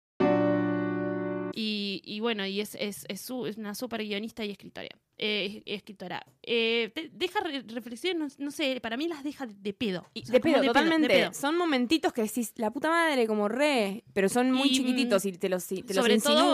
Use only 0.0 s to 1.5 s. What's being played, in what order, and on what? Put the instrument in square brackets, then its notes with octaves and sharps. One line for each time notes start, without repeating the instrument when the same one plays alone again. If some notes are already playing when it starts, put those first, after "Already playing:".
[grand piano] A#2 F#3 D4 F#4